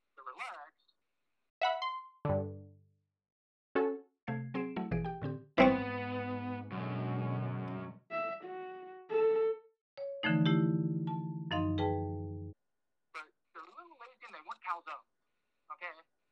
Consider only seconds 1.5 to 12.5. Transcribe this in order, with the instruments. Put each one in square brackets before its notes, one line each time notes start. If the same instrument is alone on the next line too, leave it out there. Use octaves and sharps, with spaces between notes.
[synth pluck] E5 F#5 B5
C6
G2 D3
C#4 F#4 A4
C3 A3 F5 G#6 C7
F#3 C4 G#4 C7 D7 E7
F#3 A3 E4
A1 B2 E3 F3 G#4 D7
G4 G5
A2 D3 C4 G4
[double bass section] G#2 [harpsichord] E3 C4 C#6 [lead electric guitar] B3
[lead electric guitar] F#2 [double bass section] B2 D3 G#3
[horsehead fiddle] E5
F#4
A4
[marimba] C#5
D3 E3 F3 A3 D#4
A3 E4 G4
A5
F#2 F3 D#4 D#5 F5 C6
G#4 B4 G5 A5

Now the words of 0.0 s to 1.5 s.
They're relaxed,